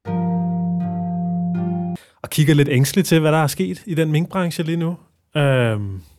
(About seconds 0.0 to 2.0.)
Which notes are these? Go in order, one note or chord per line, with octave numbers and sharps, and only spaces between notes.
G2 F3 A#4
G2 F3
G2 G3 F4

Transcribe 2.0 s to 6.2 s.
og kigger lidt ængstligt til, hvad der er sket i den minkbranche lige nu. Øh,